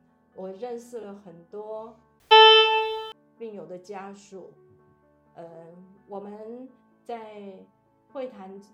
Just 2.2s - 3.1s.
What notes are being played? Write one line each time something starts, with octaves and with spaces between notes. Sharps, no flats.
A4